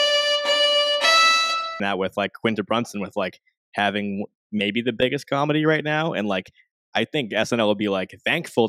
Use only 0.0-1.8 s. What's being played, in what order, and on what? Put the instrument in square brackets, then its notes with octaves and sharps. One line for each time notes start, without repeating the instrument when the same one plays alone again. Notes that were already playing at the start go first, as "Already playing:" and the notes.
Already playing: [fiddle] D5
D5
E5